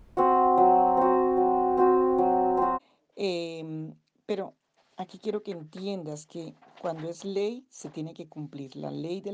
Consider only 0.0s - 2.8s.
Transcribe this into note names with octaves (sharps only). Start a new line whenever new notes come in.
C4 F#4
F#3
C4 F#4
F#3
C4 F#4
F#3
C4 F#4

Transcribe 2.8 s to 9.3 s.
Em, pero aquí quiero que entiendas que cuando es ley se tiene que cumplir la ley de